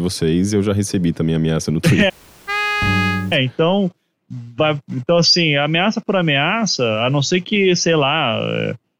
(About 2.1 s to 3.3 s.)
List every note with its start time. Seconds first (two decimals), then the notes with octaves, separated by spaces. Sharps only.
2.49 G#4
2.82 G2 F#3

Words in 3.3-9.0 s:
É, então. Vai, então, assim, ameaça por ameaça, a não ser que, sei lá, é,